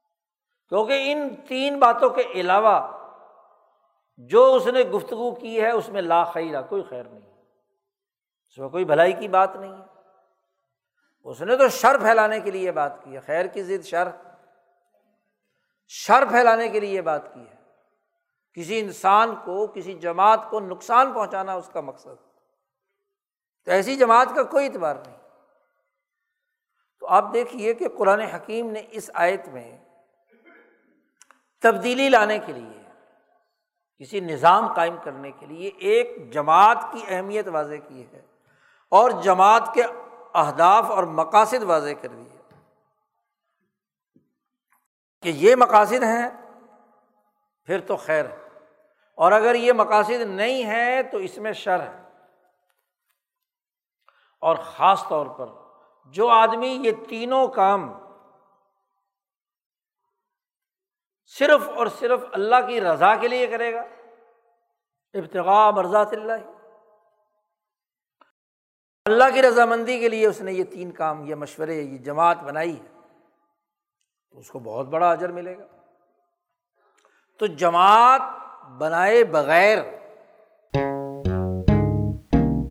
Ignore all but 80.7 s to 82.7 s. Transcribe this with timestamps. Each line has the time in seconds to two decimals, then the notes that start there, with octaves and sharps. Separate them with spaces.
80.74 C#3
81.25 F#2
81.68 C#2 G#2 D3 G#3
82.33 C2 D#3 A#3 C#4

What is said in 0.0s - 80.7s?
کیونکہ ان تین باتوں کے علاوہ جو اس نے گفتگو کی ہے، اس میں لا خیرہ کوئی خیر نہیں۔ اس میں کوئی بھلائی کی بات نہیں ہے۔ اس نے تو شر پھیلانے کے لیے بات کی ہے، خیر کی ضد شر شر پھیلانے کے لیے بات کی ہے۔ کسی انسان کو، کسی جماعت کو نقصان پہنچانا اس کا مقصد۔ تو ایسی جماعت کا کوئی اعتبار نہیں۔ تو آپ دیکھیے کہ قرآن حکیم نے اس آیت میں تبدیلی لانے کے لیے، کسی نظام قائم کرنے کے لیے ایک جماعت کی اہمیت واضح کی ہے اور جماعت کے اہداف اور مقاصد واضح کر دیے۔ کہ یہ مقاصد ہیں، پھر تو خیر۔ ہے اور اگر یہ مقاصد نہیں ہے تو اس میں شر ہے۔ اور خاص طور پر جو آدمی یہ تینوں کام صرف اور صرف اللہ کی رضا کے لیے کرے گا، ابتغاء مرضات اللہ۔ اللہ کی رضامندی کے لیے اس نے یہ تین کام، یہ مشورے، یہ جماعت بنائی ہے، تو اس کو بہت بڑا اجر ملے گا۔ تو جماعت بنائے بغیر